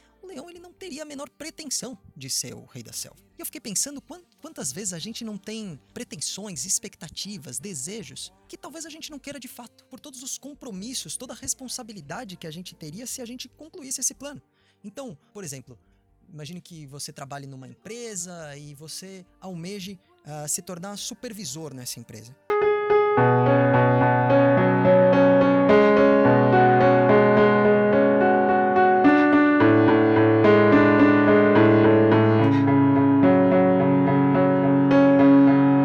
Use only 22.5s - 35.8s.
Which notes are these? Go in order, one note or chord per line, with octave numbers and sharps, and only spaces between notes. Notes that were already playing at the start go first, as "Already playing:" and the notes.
Already playing: G#4
G#4
G#4
B2
C#4
B2
B2
C#4
F#3
F#3
C#4
C#4
G#3
C#4
B2
F#4
C#4
G#3
G#3
G#3
C#4
F#4
F#4
F#4
D4
D4
A2
A2
A2
G#3
D4
D4
G#3
A2
A2
A2
C#3
C#3
C#3
F#3
F#3
C#3
C#3
F#3
C#3
C#4
C#3
C#3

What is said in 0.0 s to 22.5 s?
O leão ele não teria a menor pretensão de ser o rei da selva. E eu fiquei pensando quantas vezes a gente não tem pretensões, expectativas, desejos que talvez a gente não queira de fato, por todos os compromissos, toda a responsabilidade que a gente teria se a gente concluísse esse plano. Então, por exemplo, imagine que você trabalhe numa empresa e você almeje uh, se tornar supervisor nessa empresa.